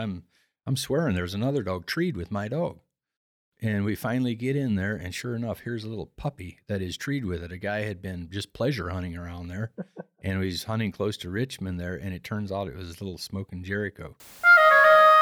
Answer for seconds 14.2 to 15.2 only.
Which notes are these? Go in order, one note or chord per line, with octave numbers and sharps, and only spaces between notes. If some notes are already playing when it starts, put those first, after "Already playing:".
F5
D#5
C#5
D#5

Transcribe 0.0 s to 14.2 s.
I'm I'm swearing there's another dog treed with my dog. And we finally get in there, and sure enough, here's a little puppy that is treed with it. A guy had been just pleasure hunting around there, and he's hunting close to Richmond there, and it turns out it was his little smoking Jericho.